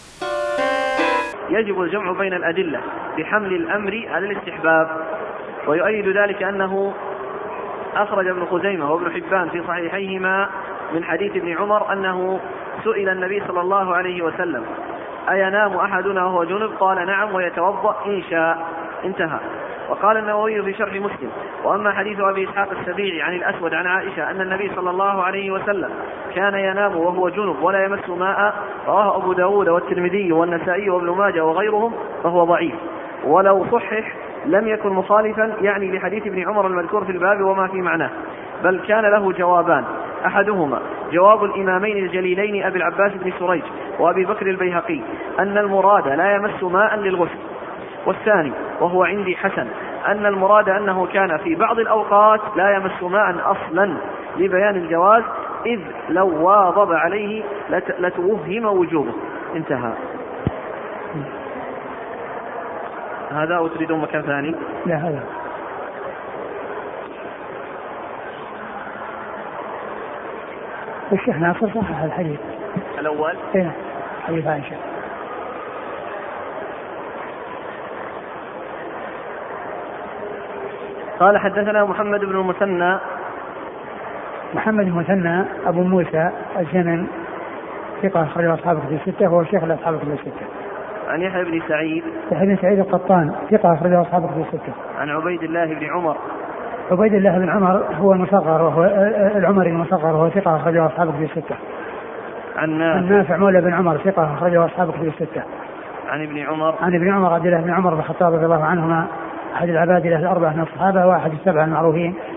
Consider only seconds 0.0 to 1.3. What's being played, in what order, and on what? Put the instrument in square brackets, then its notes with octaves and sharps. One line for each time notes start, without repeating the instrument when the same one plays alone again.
[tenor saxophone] F4 [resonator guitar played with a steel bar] F#4 [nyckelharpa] D5
[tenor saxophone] C4 [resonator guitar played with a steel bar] C#4
[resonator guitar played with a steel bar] D4 E4 B4 [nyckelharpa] A#4 G#5